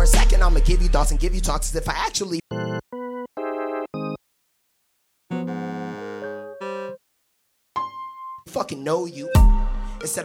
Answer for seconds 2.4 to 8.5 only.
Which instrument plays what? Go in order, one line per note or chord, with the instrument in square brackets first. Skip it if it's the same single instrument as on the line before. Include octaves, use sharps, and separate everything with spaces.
[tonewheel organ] A#2 E3 G3 A4 C5 F#6
B3 B4
D#4 G4 G#4 C5 E5
D#3 G#3 C4 D#6
[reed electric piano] F3 B3 C5 [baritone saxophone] F#3 [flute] F#4
[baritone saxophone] G#2 [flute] F#5
[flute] A#4
[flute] G#4 [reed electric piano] C#5 G6
[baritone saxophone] G3 [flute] C5
[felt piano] C6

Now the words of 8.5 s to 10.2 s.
fucking know you. Instead